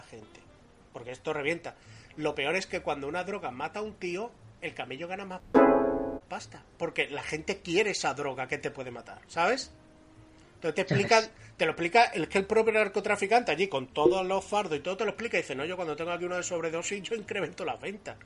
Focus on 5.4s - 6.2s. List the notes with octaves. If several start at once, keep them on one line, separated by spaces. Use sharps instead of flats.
C4 C#4 E4 G#4 A4 B4